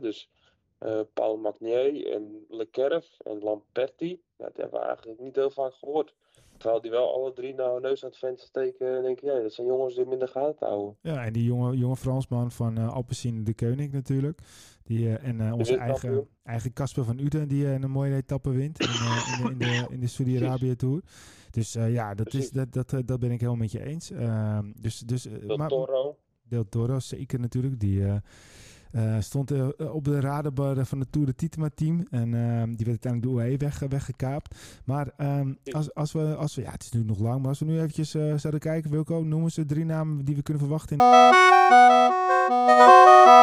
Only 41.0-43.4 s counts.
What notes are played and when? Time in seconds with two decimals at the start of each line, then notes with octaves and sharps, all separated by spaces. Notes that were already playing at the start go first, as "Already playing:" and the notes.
Already playing: B3
41.12 E5
41.32 F#4 F#5
41.52 G5
41.70 B3 F#5
41.89 E5
42.09 F#4
42.29 C5
42.49 B3
42.68 D#5
42.80 B4
42.87 F#4 C5
43.06 D#5
43.26 B3 E5